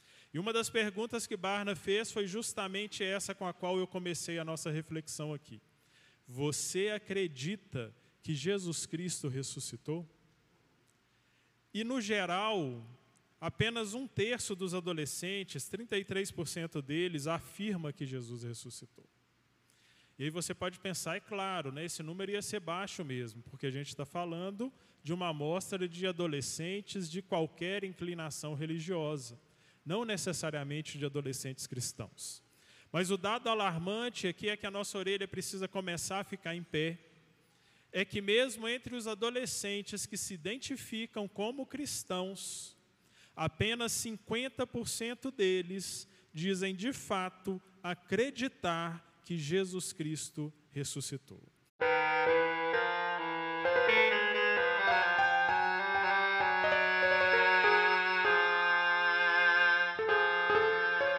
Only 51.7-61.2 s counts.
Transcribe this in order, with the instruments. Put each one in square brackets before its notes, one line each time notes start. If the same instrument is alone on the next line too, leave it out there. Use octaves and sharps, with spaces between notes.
[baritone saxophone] D#3 [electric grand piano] B4
[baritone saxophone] E3 [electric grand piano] B4
[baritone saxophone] F3 [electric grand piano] A#4
[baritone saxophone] E3
[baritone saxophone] F3 [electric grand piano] C5
[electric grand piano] B4
[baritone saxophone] A3 [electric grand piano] A#4
[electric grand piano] B4
[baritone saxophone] G#3
G#3
[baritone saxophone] F3 [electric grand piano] B4
[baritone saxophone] G3
[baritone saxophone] F#3 [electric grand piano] F5
[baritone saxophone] F3
[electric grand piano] G5
[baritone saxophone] F#3 [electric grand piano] G#5
[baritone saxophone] G3
[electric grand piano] G5
[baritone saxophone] F#3
G3
[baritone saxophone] F#3 [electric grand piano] G#5
[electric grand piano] D#5
D5
C#5
D5
C#5
A#4
G#4
[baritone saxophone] F3 [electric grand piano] G#4
[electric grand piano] A4
[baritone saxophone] F3 [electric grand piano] G#4
[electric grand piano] G#4
A4
C#5